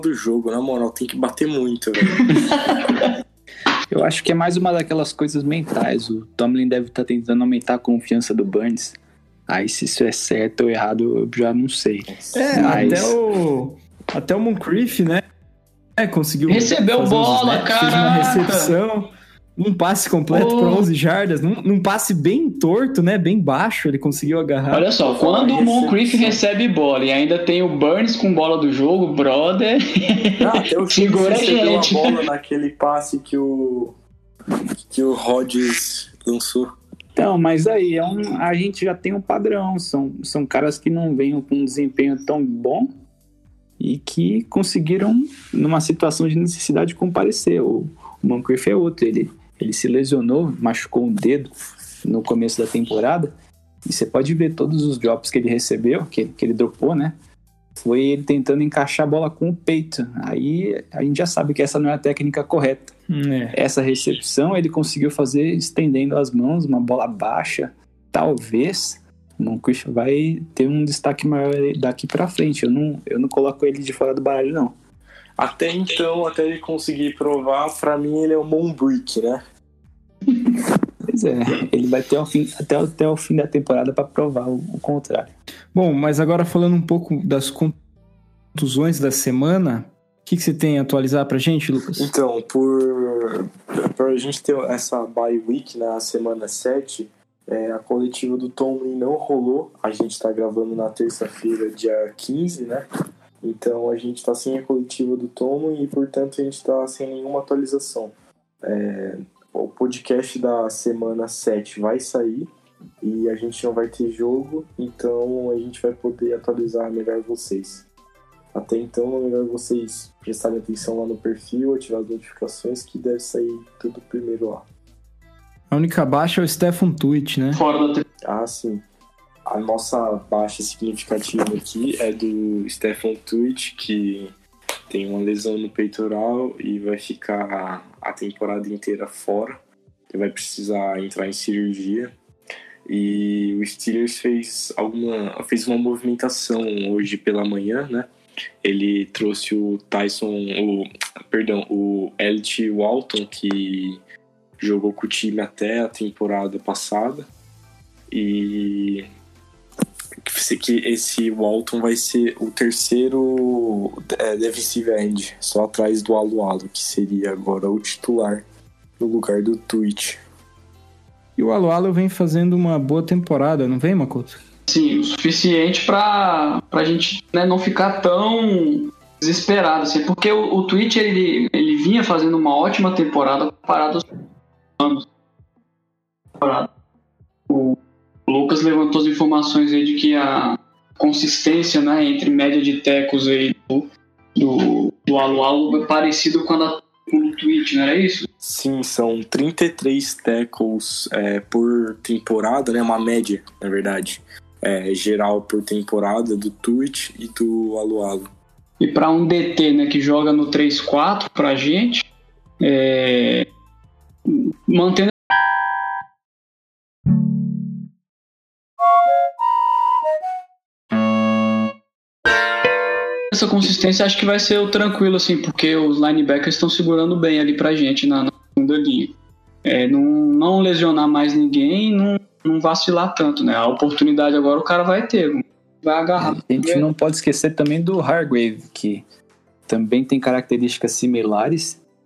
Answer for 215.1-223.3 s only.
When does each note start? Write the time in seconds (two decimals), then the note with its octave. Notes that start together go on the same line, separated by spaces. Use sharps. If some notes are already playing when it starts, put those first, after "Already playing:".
215.30 G5 A#5 B5 G6 G#6
217.06 D3 F#3 A3
218.80 F5 C#6
219.07 C#5
219.39 A#5 B5
220.04 D#5
220.22 F#5
220.92 A2 C#5
222.25 A3 F4 A4 A#4 D5 G6
222.65 B4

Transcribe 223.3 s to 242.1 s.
essa consistência, acho que vai ser o tranquilo, assim, porque os linebackers estão segurando bem ali pra gente na, na segunda linha. É, não, não lesionar mais ninguém, não, não vacilar tanto, né? A oportunidade agora o cara vai ter, vai agarrar. A gente não pode esquecer também do Hargrave, que também tem características similares,